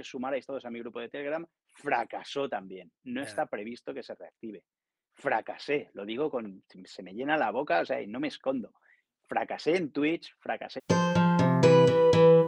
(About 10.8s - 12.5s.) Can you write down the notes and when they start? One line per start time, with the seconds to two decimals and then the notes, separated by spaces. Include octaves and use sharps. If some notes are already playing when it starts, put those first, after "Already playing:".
10.90 F3 C5
11.15 F3
11.39 C3
11.63 E3 B4
11.87 E3
12.13 E3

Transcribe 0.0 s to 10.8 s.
sumarais todos a mi grupo de Telegram, fracasó también. No está previsto que se reactive. Fracasé, lo digo con, se me llena la boca, o sea, y no me escondo. Fracasé en Twitch, fracasé